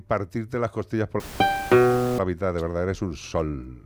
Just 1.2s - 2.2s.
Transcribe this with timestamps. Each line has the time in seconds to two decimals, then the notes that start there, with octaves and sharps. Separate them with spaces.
1.40 G5
1.72 B2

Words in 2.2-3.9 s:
la mitad. De verdad, eres un sol,